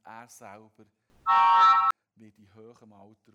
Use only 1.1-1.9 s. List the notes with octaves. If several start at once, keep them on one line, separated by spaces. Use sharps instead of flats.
G5 A#5 C#6 E6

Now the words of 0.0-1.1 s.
er selber